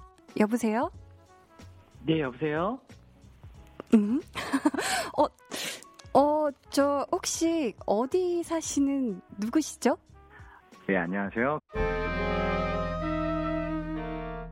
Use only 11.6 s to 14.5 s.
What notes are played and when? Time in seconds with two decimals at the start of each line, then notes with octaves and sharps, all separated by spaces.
11.75 E1 E2 C4 A4 D#5
12.11 F#3 G#4
13.01 D#4 E5
13.95 A3 A#3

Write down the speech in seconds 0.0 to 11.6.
여보세요? 네, 여보세요? 음? 어, 어, 저, 혹시 어디 사시는 누구시죠? 네, 안녕하세요.